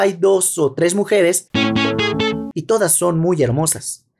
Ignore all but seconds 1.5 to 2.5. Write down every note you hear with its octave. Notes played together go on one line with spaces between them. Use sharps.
A2 C#4
C#4
A3
G#4
C#4
A4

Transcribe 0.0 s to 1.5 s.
hay dos o tres mujeres